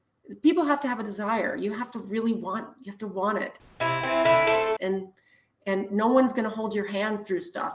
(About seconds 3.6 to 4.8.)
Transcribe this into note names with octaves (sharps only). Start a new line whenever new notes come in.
C3 E4
E3 C4
D3 E4
A3 C4 A4